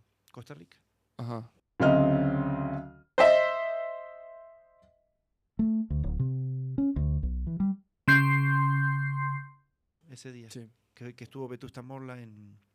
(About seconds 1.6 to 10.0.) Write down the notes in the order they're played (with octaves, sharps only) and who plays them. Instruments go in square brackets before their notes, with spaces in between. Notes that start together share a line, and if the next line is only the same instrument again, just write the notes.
[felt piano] D2 C#3 F#3 C4 D#5 F6
[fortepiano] C5 D#5 E5
[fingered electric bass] A3
D2
D1
C3
C#4
D2
B1
E3
G3
[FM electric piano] C#3 C6 G6 C7